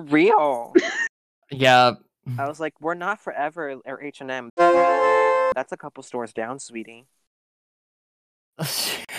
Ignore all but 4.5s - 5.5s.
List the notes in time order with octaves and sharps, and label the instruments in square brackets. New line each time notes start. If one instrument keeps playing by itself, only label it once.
[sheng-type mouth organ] F4 C5
C#4
A4
A4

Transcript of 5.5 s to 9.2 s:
That's a couple stores down, sweetie."